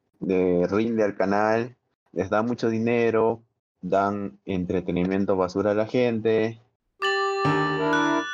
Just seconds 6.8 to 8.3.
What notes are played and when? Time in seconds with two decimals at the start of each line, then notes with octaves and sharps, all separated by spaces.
7.02 G4 D6 A6 F#7
7.45 D#2 D3
7.78 D4 E4 A#4
7.93 F#6